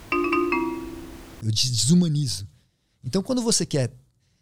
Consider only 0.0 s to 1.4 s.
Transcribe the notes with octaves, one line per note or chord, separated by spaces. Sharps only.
D4 F4
E4
D4 F4
C4 E4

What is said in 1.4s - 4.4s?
Eu te desumanizo. Então, quando você quer,